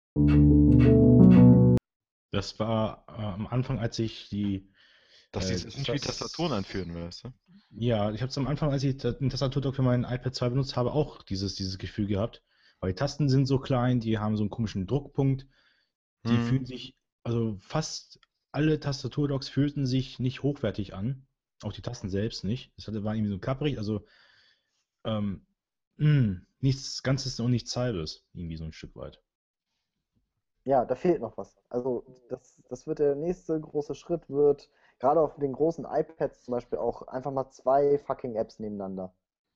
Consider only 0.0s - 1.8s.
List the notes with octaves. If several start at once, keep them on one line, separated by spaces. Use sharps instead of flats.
D2
D2
D3
B2
A3
B2
F#3
B2
B2